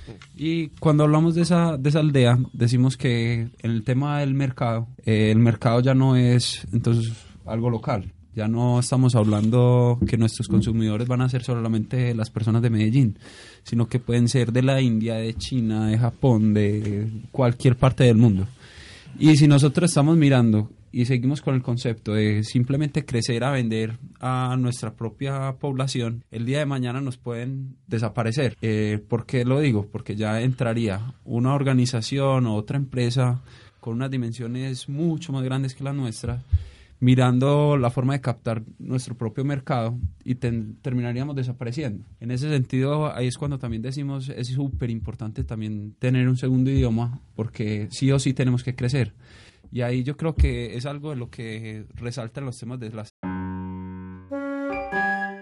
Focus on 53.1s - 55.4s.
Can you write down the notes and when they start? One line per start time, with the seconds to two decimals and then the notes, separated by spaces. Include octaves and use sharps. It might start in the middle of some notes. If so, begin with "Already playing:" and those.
53.23 F#2
54.30 C#4
54.70 G4 D7
54.92 G3 G4 G#6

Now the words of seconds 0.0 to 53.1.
Y cuando hablamos de esa, de esa aldea, decimos que en el tema del mercado, eh, el mercado ya no es entonces algo local. Ya no estamos hablando que nuestros consumidores van a ser solamente las personas de Medellín, sino que pueden ser de la India, de China, de Japón, de cualquier parte del mundo. Y si nosotros estamos mirando y seguimos con el concepto de simplemente crecer a vender a nuestra propia población, el día de mañana nos pueden desaparecer. Eh, ¿Por qué lo digo? Porque ya entraría una organización o otra empresa con unas dimensiones mucho más grandes que la nuestra mirando la forma de captar nuestro propio mercado y terminaríamos desapareciendo. En ese sentido, ahí es cuando también decimos, es súper importante también tener un segundo idioma, porque sí o sí tenemos que crecer. Y ahí yo creo que es algo de lo que resaltan los temas de las